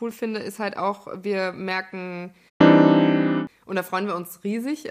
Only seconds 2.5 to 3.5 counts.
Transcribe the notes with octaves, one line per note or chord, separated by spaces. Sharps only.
E3 G3 C4 D4 D#4